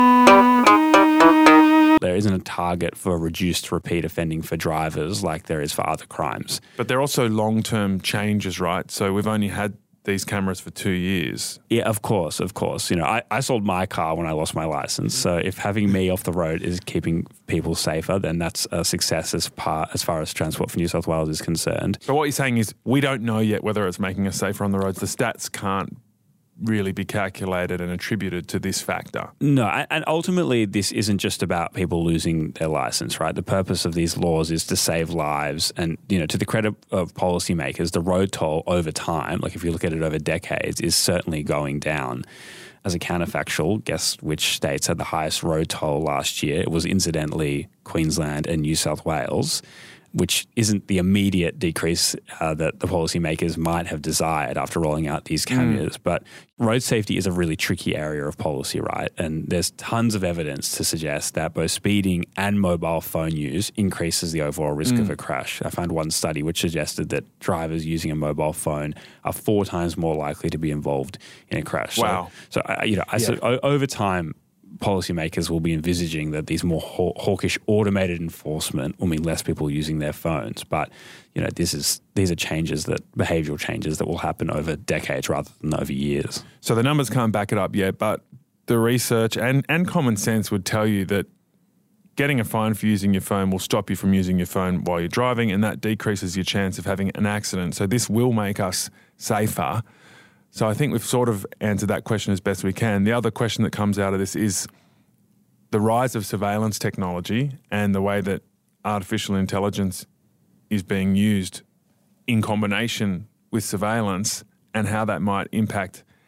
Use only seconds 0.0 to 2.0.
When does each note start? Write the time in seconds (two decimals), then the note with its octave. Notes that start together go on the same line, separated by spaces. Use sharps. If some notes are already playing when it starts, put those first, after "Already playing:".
Already playing: B3
0.27 G3
0.67 G#3 D#4
0.94 G3
1.20 E3
1.46 D#3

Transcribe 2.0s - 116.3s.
There isn't a target for reduced repeat offending for drivers like there is for other crimes. But they're also long term changes, right? So we've only had these cameras for two years. Yeah, of course, of course. You know, I, I sold my car when I lost my license. So if having me off the road is keeping people safer, then that's a success as as far as Transport for New South Wales is concerned. So what you're saying is we don't know yet whether it's making us safer on the roads. The stats can't really be calculated and attributed to this factor. No, and ultimately, this isn't just about people losing their license, right? The purpose of these laws is to save lives. And, you know, to the credit of policymakers, the road toll over time, like if you look at it over decades, is certainly going down. As a counterfactual, guess which states had the highest road toll last year? It was incidentally Queensland and New South Wales which isn't the immediate decrease uh, that the policymakers might have desired after rolling out these hmm. cameras. Mm. But road safety is a really tricky area of policy, right? And there's tons of evidence to suggest that both speeding and mobile phone use increases the overall risk mm. of hmm. a crash. I found one study which suggested that drivers using a mobile phone are four times more likely to be involved in a crash. Wow. So, so uh, you know, I, yeah. so, over time, policymakers will be envisaging that these more haw- hawkish automated enforcement will mean less people using their phones. But you know, this is these are changes that behavioural changes that will happen over decades rather than over years. So the numbers can't back it up yet, but the research and, and common sense would tell you that getting a fine for using your phone will stop you from using your phone while you're driving, and that decreases your chance of having an accident. So this will make us safer. So I think we've sort of answered that question as best we can. The other question that comes out of this is the rise of surveillance technology and the way that artificial intelligence is being used in combination with surveillance and how that might impact